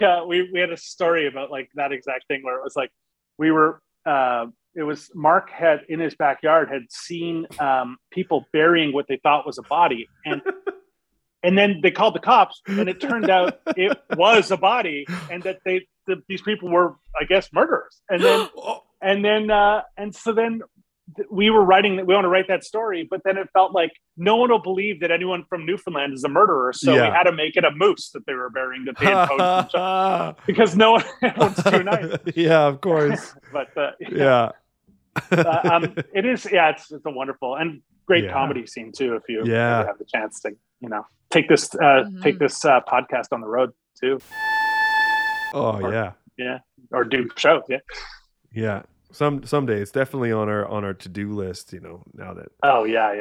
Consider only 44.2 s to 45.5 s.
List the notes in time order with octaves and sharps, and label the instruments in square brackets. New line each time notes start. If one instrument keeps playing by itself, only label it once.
[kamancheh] A5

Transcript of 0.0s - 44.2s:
Uh, we we had a story about like that exact thing where it was like we were. Uh, it was Mark had in his backyard had seen um, people burying what they thought was a body, and and then they called the cops, and it turned out it was a body, and that they the, these people were, I guess, murderers, and then and then uh, and so then we were writing that we want to write that story, but then it felt like no one will believe that anyone from Newfoundland is a murderer, so Yeah. we had to make it a moose that they were burying that they had poached and shot, because no one everyone's too nice. yeah, of course. But uh, Yeah. uh, um, it is yeah, it's it's a wonderful and great Yeah. comedy scene too. If you Yeah. have the chance to you know take this uh, Mhm. take this uh, podcast on the road too.